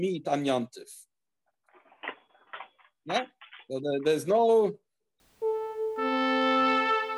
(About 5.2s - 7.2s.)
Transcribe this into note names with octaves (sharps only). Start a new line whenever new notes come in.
A4
C4 A4